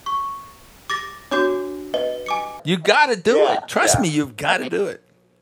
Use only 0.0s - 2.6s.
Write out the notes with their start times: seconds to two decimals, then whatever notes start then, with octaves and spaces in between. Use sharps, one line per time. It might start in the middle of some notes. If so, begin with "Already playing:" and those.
0.06 C#6
0.90 D6 A6 A#6
1.31 D4 F#4 C#5 D6 G6
1.94 B4 D#5
2.26 G#5 D6 C#7